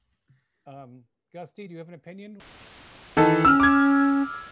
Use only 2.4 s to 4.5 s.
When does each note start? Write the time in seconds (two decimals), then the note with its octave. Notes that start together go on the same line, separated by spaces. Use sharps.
3.17 D#3 E3 A4
3.45 C#4 E6 F6
3.60 D6 G#6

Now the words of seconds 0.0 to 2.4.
Um, Gusty, do you have an opinion?